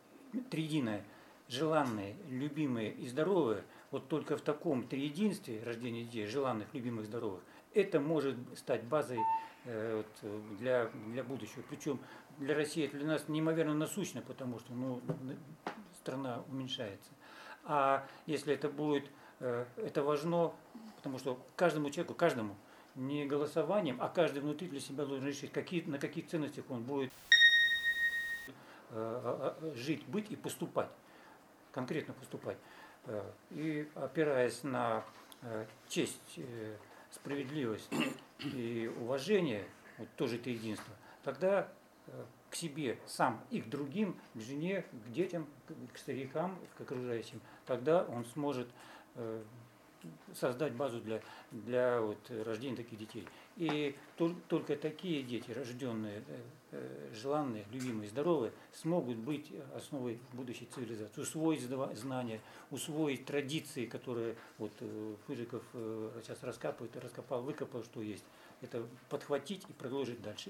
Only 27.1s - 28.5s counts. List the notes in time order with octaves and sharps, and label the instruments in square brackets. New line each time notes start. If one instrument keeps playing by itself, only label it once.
[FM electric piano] A#6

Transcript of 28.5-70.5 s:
э, а, а, жить, быть и поступать конкретно поступать. Э, И опираясь на э, честь, э, справедливость и уважение, вот тоже это единство, тогда к себе сам и к другим, к жене, к детям, к- старикам, к окружающим, тогда он сможет создать базу для, для вот, рождения таких детей. И тол- только такие дети, рожденные, э, э, желанные, любимые, здоровые, смогут быть основой будущей цивилизации, усвоить знания, усвоить традиции, которые вот Фыжиков э, сейчас раскапывает, раскопал, выкопал, что есть. Это подхватить и продолжить дальше.